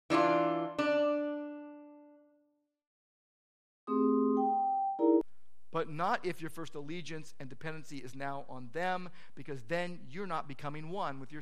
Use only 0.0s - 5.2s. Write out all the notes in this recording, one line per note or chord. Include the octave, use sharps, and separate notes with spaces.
E3 D4 E4 F4
D4
A3 C4 G4 G#4 C6 D#6
G5
D#4 E4 G#4 A#4 D5 A#5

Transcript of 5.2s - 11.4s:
but not if your first allegiance and dependency is now on them, because then you're not becoming one with your